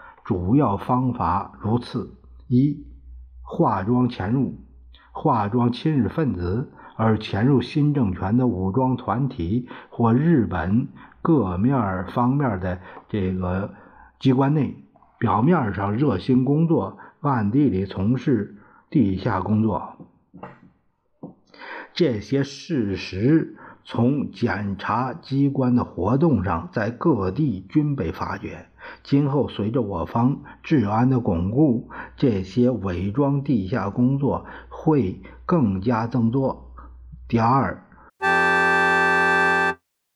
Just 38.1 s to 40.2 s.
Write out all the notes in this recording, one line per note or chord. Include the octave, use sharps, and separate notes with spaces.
F2 G4 A5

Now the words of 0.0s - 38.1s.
主要方法如次：一、化妆潜入，化妆亲日分子而潜入新政权的武装团体或日本。各面方面的这个机关内，表面上热心工作，暗地里从事地下工作。这些事实从检察机关的活动上，在各地均被发觉。今后随着我方治安的巩固，这些伪装地下工作会更加增多。第二，